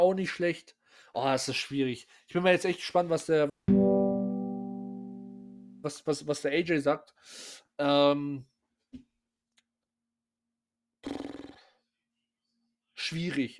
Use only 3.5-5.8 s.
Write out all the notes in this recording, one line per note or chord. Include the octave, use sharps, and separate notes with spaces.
G3 B3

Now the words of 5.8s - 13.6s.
was, was, was der AJ sagt. Ähm, schwierig,